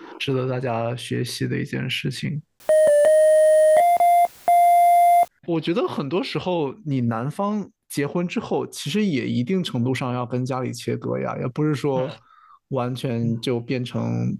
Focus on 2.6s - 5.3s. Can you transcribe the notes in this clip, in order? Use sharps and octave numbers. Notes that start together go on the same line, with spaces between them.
D#5
D5
D#5
F5
F5
F5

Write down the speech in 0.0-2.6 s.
值得大家学习的一件事情。